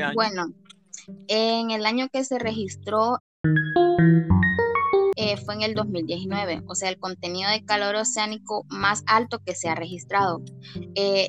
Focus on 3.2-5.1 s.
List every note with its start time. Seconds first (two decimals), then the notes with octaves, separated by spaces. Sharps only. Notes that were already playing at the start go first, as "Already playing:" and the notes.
3.44 D#3
3.56 G#6
3.76 F4
3.98 E3
4.30 F#2
4.43 A#6
4.59 A#4
4.75 C#6
4.93 G4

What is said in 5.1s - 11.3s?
eh, fue en el 2019, o sea, el contenido de calor oceánico más alto que se ha registrado. Eh,